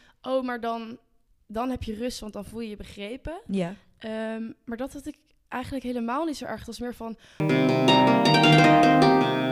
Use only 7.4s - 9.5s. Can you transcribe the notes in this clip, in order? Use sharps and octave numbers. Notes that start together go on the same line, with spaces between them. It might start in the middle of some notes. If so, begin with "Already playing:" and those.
Already playing: D#3 G3
C3
C3
G3 A#5
A#3
D#3 A#5
G5
D#3 F5
G5
C5
D#3 D#5
C4 C5
D#4 G4
C3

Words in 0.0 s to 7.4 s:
oh, maar dan, dan heb je rust, want dan voel je je begrepen. Ja. Ehm, maar dat had ik eigenlijk helemaal niet zo erg. Het was meer van,